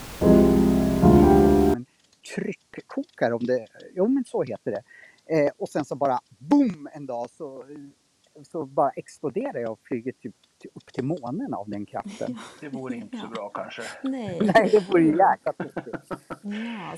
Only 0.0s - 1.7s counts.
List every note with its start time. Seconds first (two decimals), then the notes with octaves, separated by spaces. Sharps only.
0.21 C2 C3 F3 G#3 D#5
1.02 D2 D3 G#3 F4 F5
1.23 G4 G5